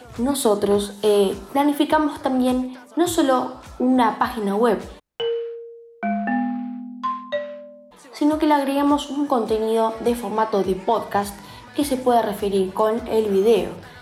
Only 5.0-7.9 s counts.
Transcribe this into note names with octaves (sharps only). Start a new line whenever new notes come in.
A#4
G#3
B3
C6
D5